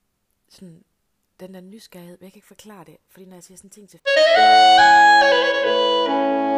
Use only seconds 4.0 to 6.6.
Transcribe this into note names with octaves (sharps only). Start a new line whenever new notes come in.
C#5
D#5
E5
A2 F#5
G#5
C#5
B4
C#5
C#5
A2 B4
C#4